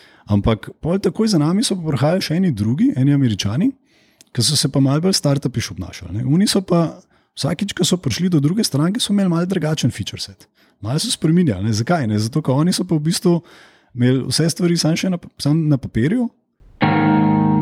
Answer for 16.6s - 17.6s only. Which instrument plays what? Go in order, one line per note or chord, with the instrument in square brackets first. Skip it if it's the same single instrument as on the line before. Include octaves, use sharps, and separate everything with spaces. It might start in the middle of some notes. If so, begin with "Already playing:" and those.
[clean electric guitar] D#2 G#2 D#3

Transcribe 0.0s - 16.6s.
Ampak takoj za nami so prihajali še eni drugi, eni američani, ki so se pa malce bolj startupiš obnašali. Oni so pa vsakič, ko so prišli do druge stranke, so imeli malce drugačen feature set. Malo so spremenjali. Zakaj? Ne? Zato, ker oni so pa v bistvu imeli vse stvari samo še na, sam na papirju,